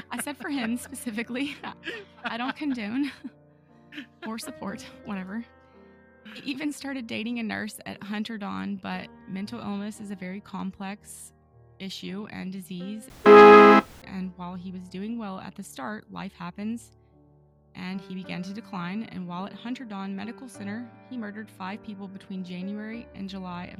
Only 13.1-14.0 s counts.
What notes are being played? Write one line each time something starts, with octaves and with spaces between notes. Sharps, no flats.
G#3 C4 E4 G#4